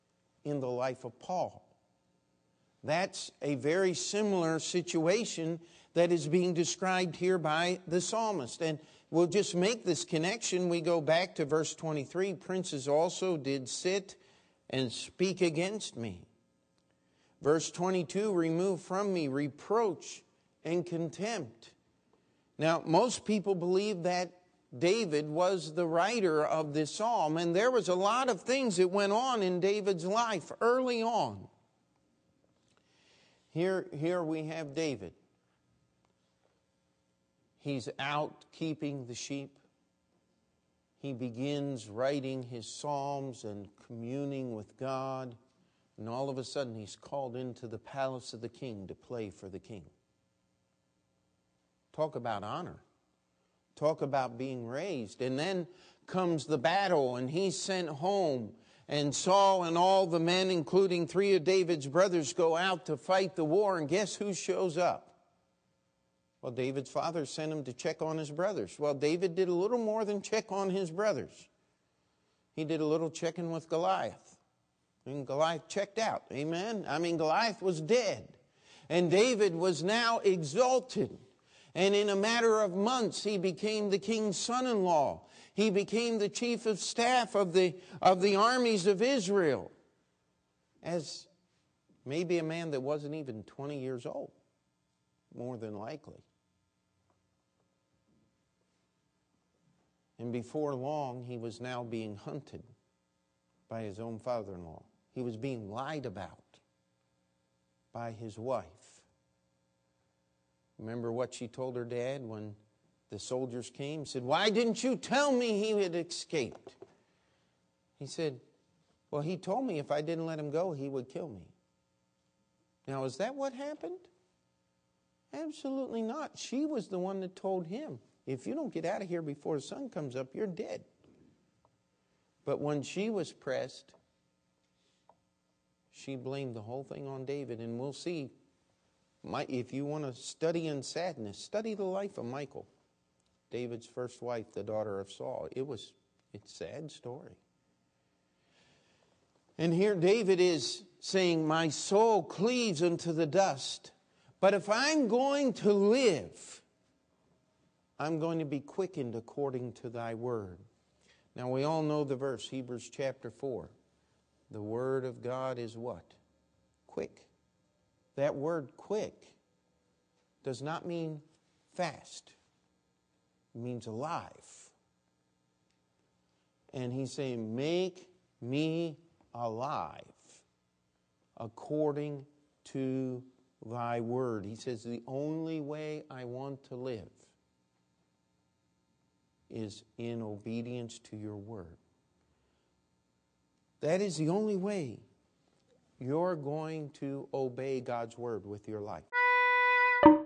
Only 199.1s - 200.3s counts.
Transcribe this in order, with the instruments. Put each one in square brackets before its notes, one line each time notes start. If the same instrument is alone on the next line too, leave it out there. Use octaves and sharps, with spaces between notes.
[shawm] B4
[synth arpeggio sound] D#4 D5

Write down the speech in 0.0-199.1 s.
in the life of Paul. That's a very similar situation that is being described here by the psalmist. And we'll just make this connection. We go back to verse 23 Princes also did sit and speak against me. Verse 22 Remove from me reproach and contempt. Now, most people believe that David was the writer of this psalm, and there was a lot of things that went on in David's life early on. Here, here we have David. He's out keeping the sheep. He begins writing his psalms and communing with God, and all of a sudden he's called into the palace of the king to play for the king. Talk about honor. Talk about being raised. And then comes the battle, and he's sent home. And Saul and all the men, including three of David's brothers, go out to fight the war. And guess who shows up? Well, David's father sent him to check on his brothers. Well, David did a little more than check on his brothers. He did a little checking with Goliath. And Goliath checked out. Amen? I mean, Goliath was dead. And David was now exalted. And in a matter of months, he became the king's son in law. He became the chief of staff of the, of the armies of Israel. As maybe a man that wasn't even 20 years old, more than likely. And before long, he was now being hunted by his own father in law. He was being lied about by his wife. Remember what she told her dad when the soldiers came? Said, Why didn't you tell me he had escaped? He said, Well, he told me if I didn't let him go, he would kill me. Now, is that what happened? Absolutely not. She was the one that told him, If you don't get out of here before the sun comes up, you're dead. But when she was pressed, she blamed the whole thing on David. And we'll see my, if you want to study in sadness, study the life of Michal, David's first wife, the daughter of Saul. It was it's a sad story. And here David is saying, My soul cleaves unto the dust. But if I'm going to live, I'm going to be quickened according to thy word. Now we all know the verse, Hebrews chapter 4. The word of God is what? Quick. That word quick does not mean fast, it means alive. And he's saying, Make me alive according to thy word. He says, The only way I want to live is in obedience to your word. That is the only way you're going to obey God's word with your life.